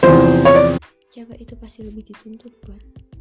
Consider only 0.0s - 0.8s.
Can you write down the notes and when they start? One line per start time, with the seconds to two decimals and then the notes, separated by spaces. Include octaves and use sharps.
0.03 E2 C3 F3 C5
0.45 C#5
0.55 D5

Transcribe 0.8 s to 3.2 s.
Cewek itu pasti lebih dituntut buat